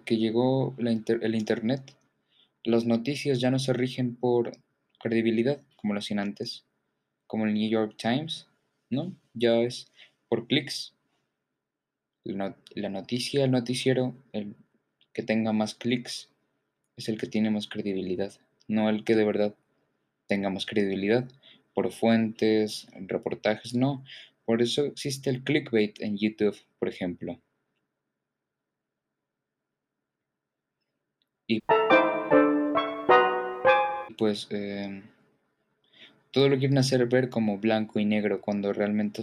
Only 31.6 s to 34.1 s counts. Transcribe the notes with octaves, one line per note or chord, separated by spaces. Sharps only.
A4 E5 A5 A#5
D#4 E4 C5 G5 D6
D4 A4 C5 D5 A5
E5 C#6
F#4 B4 D#5 A#5 C6 D#6
C5 G#5 D6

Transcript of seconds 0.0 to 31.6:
que llegó el Internet, las noticias ya no se rigen por credibilidad, como lo hacían antes, como el New York Times, ¿no? Ya es por clics. La noticia, el noticiero, el que tenga más clics es el que tiene más credibilidad, no el que de verdad tenga más credibilidad por fuentes, reportajes, no. Por eso existe el clickbait en YouTube, por ejemplo. Y